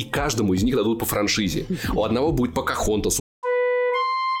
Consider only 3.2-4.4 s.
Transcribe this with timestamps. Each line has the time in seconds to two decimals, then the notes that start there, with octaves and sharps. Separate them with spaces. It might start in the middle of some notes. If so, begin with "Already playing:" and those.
3.44 B4
3.94 C6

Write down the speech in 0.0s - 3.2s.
каждому из них дадут по франшизе. У одного будет Покахонтас,